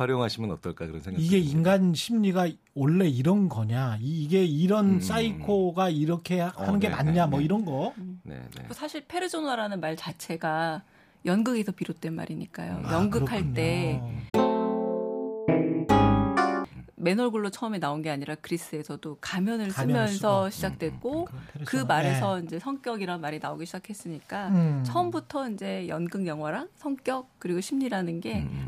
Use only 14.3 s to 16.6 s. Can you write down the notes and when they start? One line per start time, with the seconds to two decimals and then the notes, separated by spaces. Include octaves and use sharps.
14.34 F#3 A3 C4
15.48 C3 D#3 E3
15.89 G#1 G#2 G3 C#4 G#4
16.37 F4 F#4 D5